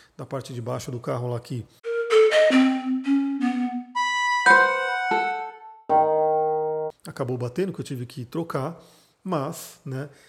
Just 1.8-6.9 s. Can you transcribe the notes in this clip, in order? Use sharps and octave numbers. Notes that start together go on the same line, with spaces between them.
A#4
A4
D#5
C4
C#4
B3
B5
B4 C5 F#5 G6
A4
D#3